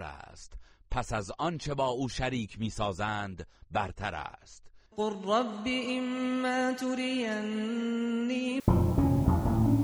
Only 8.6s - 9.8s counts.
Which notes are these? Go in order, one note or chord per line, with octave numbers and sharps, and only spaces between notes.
D#1 F2 D#3 F3
F1 D2 A#2 C#4
A1 E2
D1 A2 A#3
C#4 D4